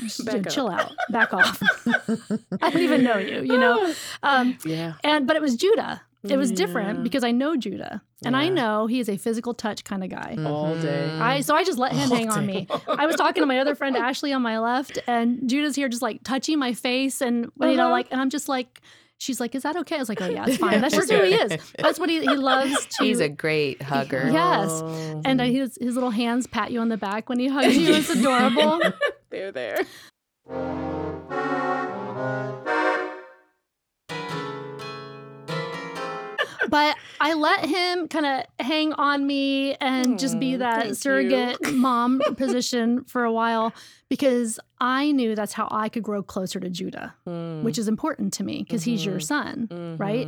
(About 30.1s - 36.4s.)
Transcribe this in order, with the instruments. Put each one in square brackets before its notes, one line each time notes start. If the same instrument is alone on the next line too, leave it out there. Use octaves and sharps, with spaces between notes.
[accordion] F2 C3 D#3
D3 C4 C#4 F#4
G#2 B2 G3
C3 G#3
D#4 F#4 A#4 C5 D5
[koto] E3 F#3 D4 A#4 B4 G#5
C#3 E3 A3 C#4 D4 A4
A3 G#5
E3 F3 A#3 F4 D5 E5
C#4 A#4
G#3 A3 C4 F4 G4 A4